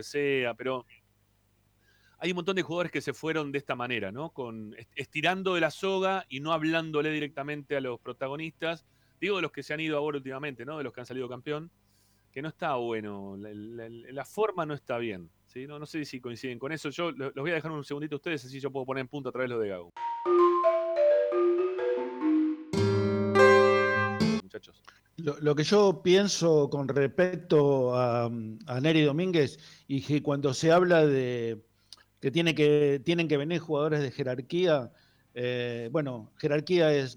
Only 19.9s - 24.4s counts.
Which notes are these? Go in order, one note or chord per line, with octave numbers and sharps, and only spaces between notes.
A#5
F4
C6
E5
D5
B4
F4
F#4
B4
C4
D#4
G#2 G3
G4 C5
A3 G#4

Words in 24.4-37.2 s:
muchachos. Lo, que yo pienso con respecto a, a Neri Domínguez y que cuando se habla de que, tiene que tienen que venir jugadores de jerarquía eh, bueno, jerarquía es